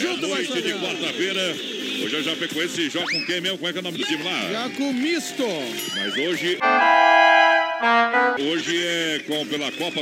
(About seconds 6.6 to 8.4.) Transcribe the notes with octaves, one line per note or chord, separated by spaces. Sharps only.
A3 B3 D4 C5 G5
E4 F5 G5 G#5 B5
A#3
B3 C#4 B4